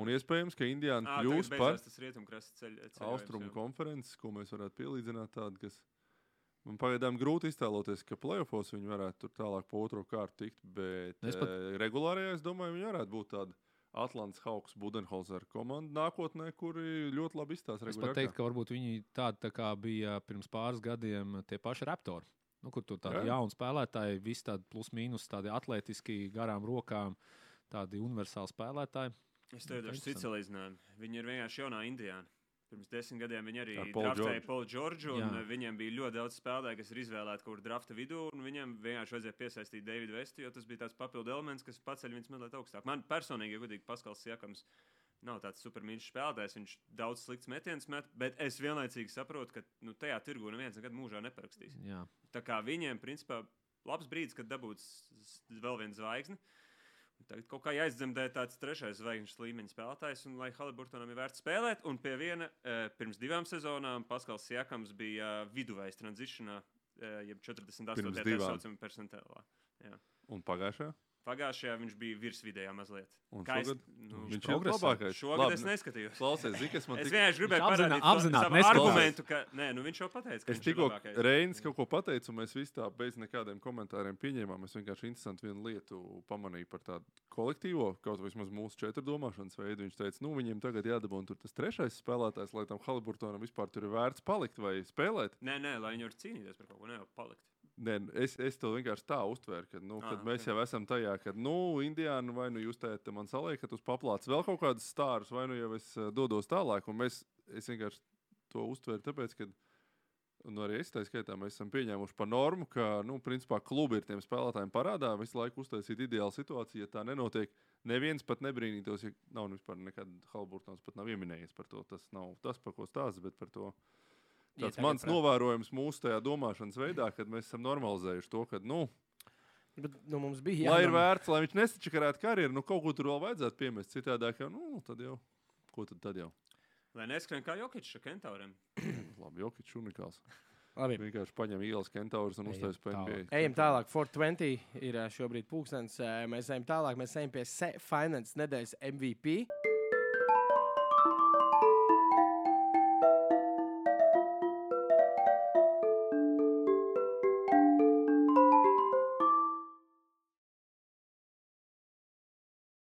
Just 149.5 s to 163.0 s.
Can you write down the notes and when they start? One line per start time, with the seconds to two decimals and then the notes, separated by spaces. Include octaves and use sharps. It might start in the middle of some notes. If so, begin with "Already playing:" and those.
Already playing: D5
149.64 A4 C7
149.92 B4 A6
150.14 G6
150.20 B4
150.29 A5
150.35 B5
150.50 D5
150.56 C6
150.77 D5 C6
150.91 D6
150.98 E6
151.05 E4
151.11 C6
151.19 D6
151.34 D5
151.40 C6
151.53 A5
151.62 A4 B5
151.89 E4 B5
152.12 G5
152.17 E4 F5
152.45 E4 G5
152.74 E4 G5
153.02 B4 E5
153.31 E4 F5
153.58 E4
153.86 D5 F5
154.00 E5
154.13 F4 F5
154.42 F4
154.71 B4
154.90 E5
154.99 D5 F5
155.18 G5
155.26 D5 F5
155.55 F4 E5
155.83 A4
156.12 D4
156.39 A4
156.67 G4
156.96 B4
157.23 G4
157.48 G5
157.52 D4 F5
157.79 A4
158.08 D4
158.28 C6
158.36 C5 B5
158.52 A5
158.64 G4 B5
158.78 C6
158.93 C5
159.20 E4 D6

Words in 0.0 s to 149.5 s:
Un iespējams, ka Indiāna Ā, kļūs par austrumu konferences, ko mēs varētu pielīdzināt tādu, kas man pagaidām grūti iztēloties, ka playoffs viņi varētu tur tālāk pa otro kārtu tikt, bet Es es pat- pat... regulārajā es domāju, viņi varētu būt tādi. Atlants Hawks, Budenholzer komanda nākotnē, kuri ļoti labi izstāsta Es pat teiktu, ka varbūt viņi tādi tā kā bija pirms pāris gadiem tie paši raptori. Nu, kur tur tādi Jā. jauni spēlētāji, visi tādi plus mīnus, tādi atletiski, garām rokām, tādi universāli spēlētāji. Es tev došu citu salīdzinājumu. Viņi ir vienkārši jaunā Indijāna. Pirms desmit gadiem viņi arī Ar Paulu draftēja un Jā. Jā. viņiem bija ļoti daudz spēlētāju, kas ir izvēlēti kaut kur drafta vidū, viņiem vienkārši vajadzēja piesaistīt Davidu Vestu, jo tas bija tāds papildu elements, kas paceļ viņus mazliet augstāk. Man personīgi, ja godīgi, Paskals Jakams nav tāds supermīļš spēlētājs, viņš daudz slikts metienus met, bet es vienlaicīgi saprotu, ka nu, tajā tirgu neviens nekad mūžā neparakstīs. Jā. Tā kā viņiem, principā, labs brīdis, kad dabūt s- s- vēl vienu zvaigzni. Un Tagad kaut kā jāizdzemdē tāds trešais zvaigžņu līmeņa spēlētājs, un lai Haliburtonam ir vērts spēlēt. Un pie viena eh, pirms divām sezonām Paskals Jakams bija viduvējs tranzīšanā, jeb 48. Pirms tā divām. saucamā percentālā. Un pagājušajā? Pagājušajā viņš bija virsvidējā mazliet. Un Kā es- šogad? nu, Viņš ir labākais. Šogad Labi, es nu, neskatījos. Klausies, man Es tik- vienkārši gribēju Viņš apzinā- parādīt to apzināti savu argumentu, ka nē, nu viņš jau pateica, ka Es tikko. Reinis kaut ko pateicu, un mēs visi tā bez nekādiem komentāriem pieņēmām. Es vienkārši interesanti vienu lietu pamanīju par tādu kolektīvo, kaut vismaz mūsu četru domāšanas veidu. Viņš teica, nu viņiem tagad jādabūna tur tas trešais spēlētājs, lai tam Haliburtonam vispār tur ir vērts palikt vai spēlēt. Nē, nē, lai viņi var cīnīties par kaut ko, ne jau palikt. Nē, es, es to vienkārši tā uztvēru, ka nu, Ah, kad mēs ok. jau esam tajā, ka, nu, Indiāna vai nu jūs teicat, man saliekat uz paplātes vēl kaut kādus stārus, vai nu jau es dodos tālāk. Un mēs, es vienkārši to uztvēru, tāpēc, ka, un arī es tā skaitā, mēs esam pieņēmuši par normu, ka, nu, principā klubi ir tiem spēlētājiem parādā visu laiku uztaisīt ideālu situāciju. Ja tā nenotiek, neviens pat nebrīnītos, ja nav nu, vispār nekad Halburtons pat nav ieminējies par to. Tas nav tas, par ko stāsta, bet par to. Ja Tas tagad mans prāt- novērojums mūsu tajā domāšanas veidā, kad mēs esam normalizējuši to, ka, nu, Bet, nu, mums bija lai ir vērts, lai viņš nesačakarētu karjeru, nu kaut ko tur vēl vajadzētu piemest. Citādi, jau, nu, tad jau, ko tad, tad jau? Lai neskrien kā Jokic ar kentauriem. Labi, Jokic unikāls. Labi. Vienkārši paņem ielas kentaurus un uztais tālāk. NBA. Ejam tālāk. 420 ir ā, šobrīd pūkstens. ā, Mēs ejam tālāk. Mēs ejam pie Se- Finance nedēļas MVP.